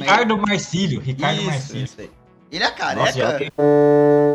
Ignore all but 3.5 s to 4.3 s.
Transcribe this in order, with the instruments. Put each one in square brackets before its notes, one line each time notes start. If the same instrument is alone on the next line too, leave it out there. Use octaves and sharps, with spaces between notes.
[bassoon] D3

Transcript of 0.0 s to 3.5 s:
Ricardo Marcílio, Ricardo Isso, Marcílio. aí. Ele é Nossa, careca?